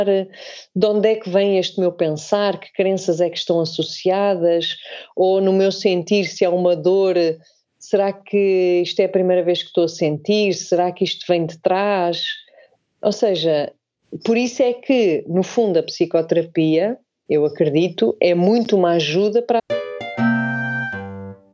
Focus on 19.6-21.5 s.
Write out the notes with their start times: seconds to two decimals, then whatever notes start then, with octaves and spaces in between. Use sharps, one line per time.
19.70 G#4 B4 D5
20.01 F5
20.17 C3 A#3 E5 G5
20.92 G2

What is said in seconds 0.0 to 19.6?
De onde é que vem este meu pensar? Que crenças é que estão associadas? Ou no meu sentir, se há uma dor, será que isto é a primeira vez que estou a sentir? Será que isto vem de trás? Ou seja, por isso é que, no fundo, a psicoterapia, eu acredito, é muito uma ajuda para